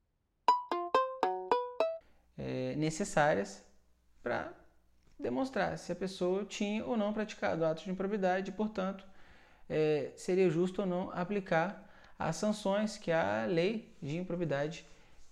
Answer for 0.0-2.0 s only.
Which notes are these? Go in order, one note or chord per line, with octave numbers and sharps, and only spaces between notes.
B5
F4
C5
F#3
B4
E5